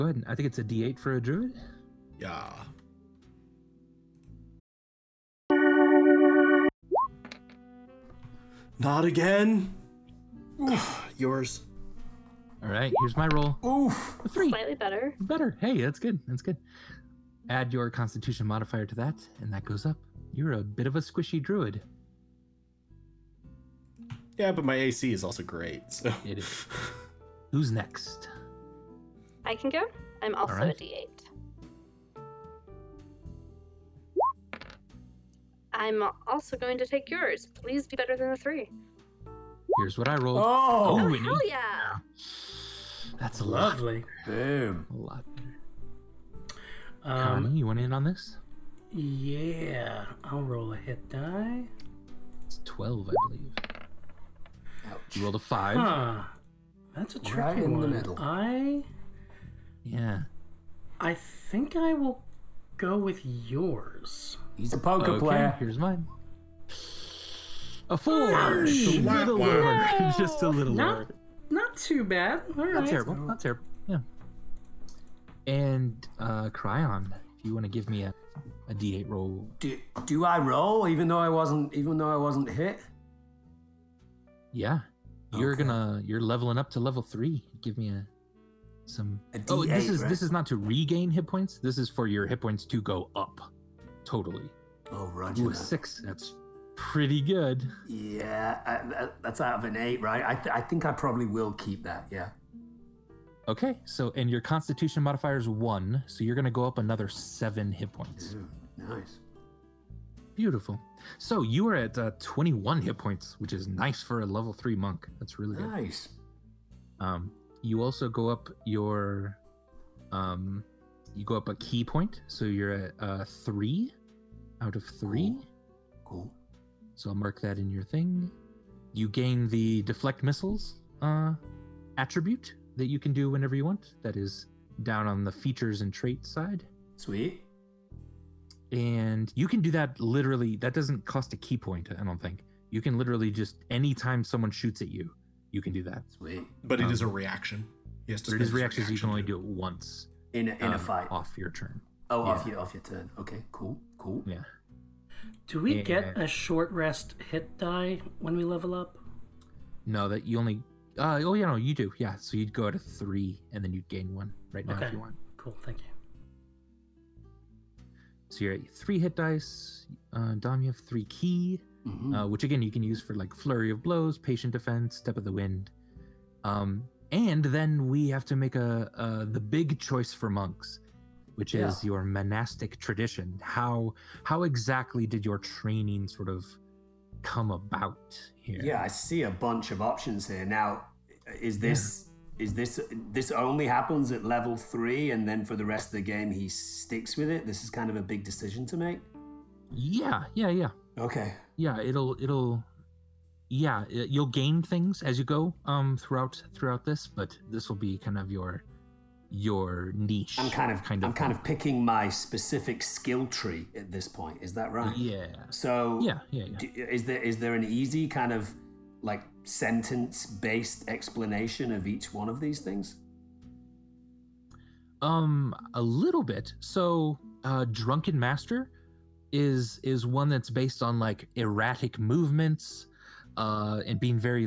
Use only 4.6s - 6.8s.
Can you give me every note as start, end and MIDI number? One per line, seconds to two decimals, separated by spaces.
5.50 6.68 62
5.50 6.68 66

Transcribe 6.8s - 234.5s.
Not again. Oof, yours. All right, here's my roll. Oof. A three. Slightly better. Better. Hey, that's good. That's good. Add your Constitution modifier to that, and that goes up. You're a bit of a squishy druid. Yeah, but my AC is also great. So It is. Who's next? I can go. I'm also Alright. a D8. I'm also going to take yours. Please be better than a three. Here's what I rolled. Oh. Oh, Whitney. hell yeah! That's a lot. Lovely. Boom. A lot. Um, Connie, you want in on this? yeah, I'll roll a hit die. It's 12, I believe. Ouch. You rolled a 5. Huh. That's a tricky Right in the middle. I Yeah. I think I will go with yours. He's a poker Okay, player. here's mine. A 4! Just a little Wow. lower. Just a little Not lower. not too bad. All right. Not terrible. Not terrible. Yeah. And uh Cryon, if you want to give me a, a D8 roll. Do, do I roll even though I wasn't even though I wasn't hit? Yeah. You're Okay. gonna you're leveling up to level three. Give me a some A Oh, this is right? this is not to regain hit points. This is for your hit points to go up. Totally. Oh, Roger. Ooh, a six. That's pretty good. Yeah, I, that's out of an eight, right? I, th- I think I probably will keep that. Yeah. Okay, so and your constitution modifier is one, so you're gonna go up another seven hit points. Ooh, nice. Beautiful. So you are at uh, 21 hit points, which is nice for a level three monk. That's really good. Nice. Um, you also go up your, um, you go up a ki point, so you're at uh, three out of three. Cool. So I'll mark that in your thing. You gain the deflect missiles uh, attribute that you can do whenever you want. That is down on the features and traits side. Sweet. And you can do that literally. That doesn't cost a ki point, I don't think. You can literally just anytime someone shoots at you, you can do that. Sweet. But it Um, is a reaction. He has to But it spend is reactions. You can only do it once In a, in a um, fight. off your turn. oh, off your off your turn. Okay. Cool. Cool. Yeah. Do we get a short rest hit die when we level up? No, that you only. Uh, oh yeah, no, you do. Yeah, so you'd go to three, and then you'd gain one right now Okay. if you want. Cool, thank you. So you're at three hit dice. Uh, Dom, you have three ki, Mhm. uh, which again you can use for like flurry of blows, patient defense, step of the wind. Um, and then we have to make a, a the big choice for monks, which is your monastic tradition. How how exactly did your training sort of come about here? Yeah, I see a bunch of options here. Now, is this is this this only happens at level three, and then for the rest of the game he sticks with it? This is kind of a big decision to make. yeah, yeah, yeah. Okay. yeah it'll it'll yeah you'll gain things as you go um throughout throughout this but this will be kind of your your niche I'm kind of kind of I'm kind of picking my specific skill tree at this point. Is that right? yeah So yeah yeah, yeah. d- is there is there an easy kind of like sentence based explanation of each one of these things? um a little bit so uh drunken master is is one that's based on like erratic movements uh and being very